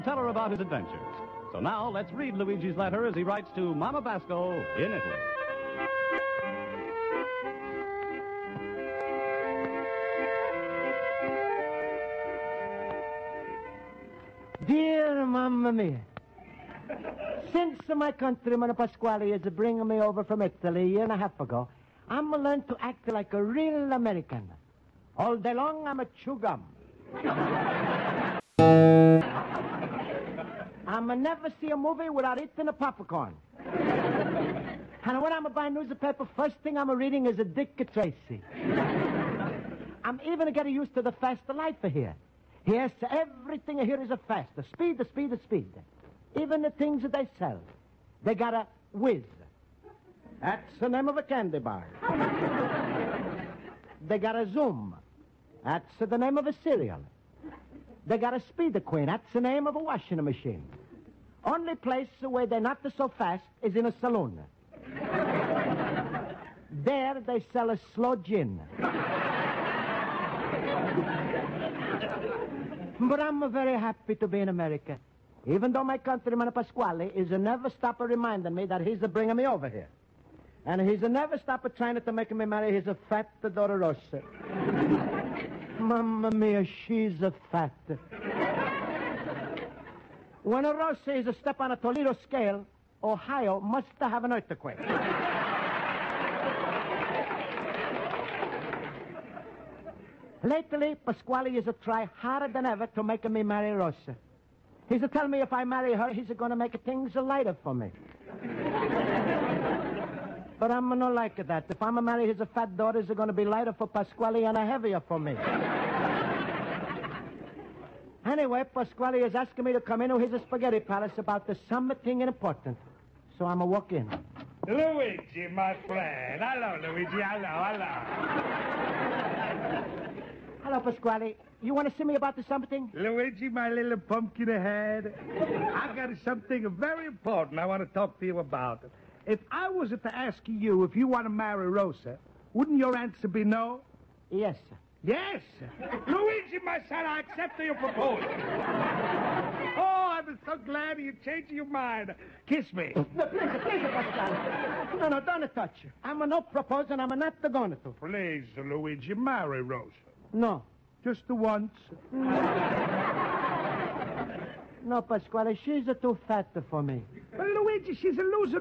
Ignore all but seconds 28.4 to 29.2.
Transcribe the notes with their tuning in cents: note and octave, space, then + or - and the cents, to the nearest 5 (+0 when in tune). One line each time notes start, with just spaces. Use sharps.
E3 -35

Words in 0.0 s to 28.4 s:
tell her about his adventures. So now let's read Luigi's letter as he writes to Mama Basco in Italy. Dear Mamma Mia, since my countryman Pasquale is bringing me over from Italy a year and a half ago, I'm learned to act like a real American. All day long, I'm a chew gum.